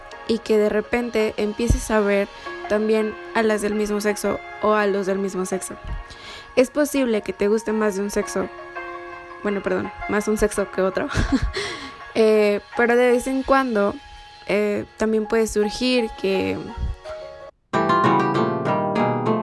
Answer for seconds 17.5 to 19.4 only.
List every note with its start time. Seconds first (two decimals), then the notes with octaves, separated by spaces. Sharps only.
17.73 G2 E3 A3 G4
17.89 F4
18.04 C#3 E3 G3 B3 F#4
18.19 G4
18.34 A#2 F3 A3 G4
18.65 G2 D#3 G3
18.95 B2 G3 A#3 G#4
19.26 F3 A3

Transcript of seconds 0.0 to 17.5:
y que de repente empieces a ver también a las del mismo sexo o a los del mismo sexo. Es posible que te guste más de un sexo, bueno, perdón, más un sexo que otro, eh, pero de vez en cuando eh, también puede surgir que